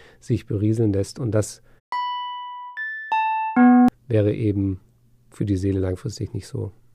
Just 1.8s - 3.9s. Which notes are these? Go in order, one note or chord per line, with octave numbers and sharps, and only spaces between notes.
B5
A6
A5
B3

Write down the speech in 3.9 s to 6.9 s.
wäre eben für die Seele langfristig nicht so